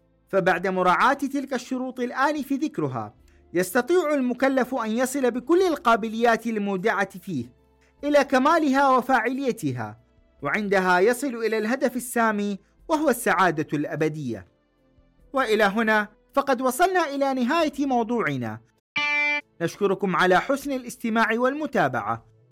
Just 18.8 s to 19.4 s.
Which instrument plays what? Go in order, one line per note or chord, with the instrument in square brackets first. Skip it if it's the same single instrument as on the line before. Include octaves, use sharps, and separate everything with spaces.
[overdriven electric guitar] D4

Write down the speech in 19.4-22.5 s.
نشكركم على حسن الاستماع والمتابعة.